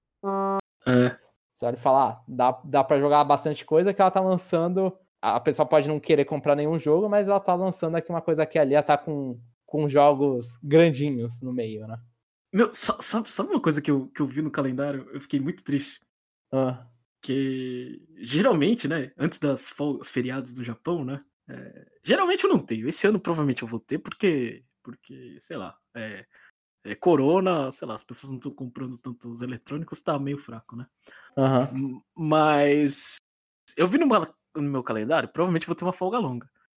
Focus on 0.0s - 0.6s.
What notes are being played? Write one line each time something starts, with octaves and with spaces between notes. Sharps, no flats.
G3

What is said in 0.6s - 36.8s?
É. Você olha e fala, ah, dá, dá pra jogar bastante coisa que ela tá lançando a pessoa pode não querer comprar nenhum jogo, mas ela tá lançando aqui uma coisa aqui ali, ela tá com, com jogos grandinhos no meio, né? Meu, sabe, sabe uma coisa que eu, que eu vi no calendário? Eu fiquei muito triste. Ah. Que geralmente, né, antes das folgas, feriados do Japão, né, é, geralmente eu não tenho. Esse ano provavelmente eu vou ter, porque, porque sei lá, é, é corona, sei lá, as pessoas não estão comprando tantos eletrônicos, tá meio fraco, né? Uhum. Mas eu vi numa no meu calendário, provavelmente vou ter uma folga longa.